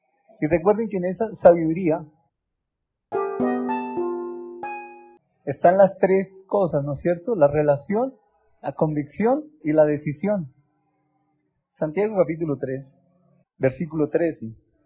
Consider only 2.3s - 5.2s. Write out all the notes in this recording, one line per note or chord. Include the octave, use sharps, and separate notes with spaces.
G4 A4 F5 G#5
B3 G4 D#5
A5
F4
G#5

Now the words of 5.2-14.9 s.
están las tres cosas, ¿no es cierto? La relación, la convicción y la decisión. Santiago capítulo 3. Versículo 13.